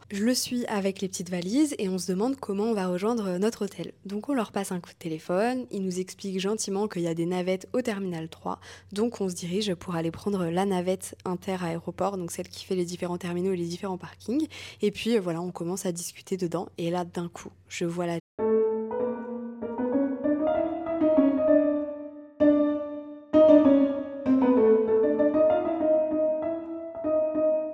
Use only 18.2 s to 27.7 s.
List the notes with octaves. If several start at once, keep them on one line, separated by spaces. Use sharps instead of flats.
A3 A4
B4
A#3 A#4
A#3 A#4
B3 B4
C#4 C#5
D4 D5
D#4 D#5
F5
E4 E5
E4 E5
D#4 D#5
C#4 C#5
D#5
D4 D5
D4 D5
D#4 D#5
D4 D5
C#4 C#5
C4 C5
B3 B4
A3 A4
A3 A4
D4 D5
D4 D5
D#4 D#5
F4 F5
E4 E5
D#4 D#5
D#4 D#5
E4 E5
E5
D#4 D#5
D#4 D#5